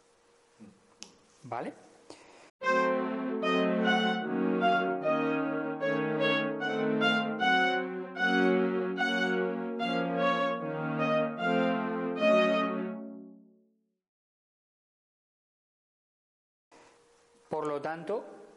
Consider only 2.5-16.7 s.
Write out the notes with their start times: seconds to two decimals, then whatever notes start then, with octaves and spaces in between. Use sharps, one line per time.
2.63 F#3 A3 C4 C5
3.43 F#3 A3 C4 D#5
3.83 F#5
4.23 D#3 F#3 A#3 C#4
4.62 F5
5.02 D#3 A#3 C#4 D#5
5.81 D#3 A3 C#4 C#5
6.21 C#5
6.61 D#3 A3 C4 F#5
7.01 F5
7.40 F#3 C4 F#5
8.20 F#3 A#3 C#4 F#5
9.00 F#3 A#3 C#4 F#5
9.79 F3 A#3 C#4 F5
10.19 C#5
10.58 D#3 A#3 C#4
10.99 D#5
11.39 F3 A3 C4 F5
12.17 F#3 A3 C#4 D#5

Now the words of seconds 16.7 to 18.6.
Por lo tanto,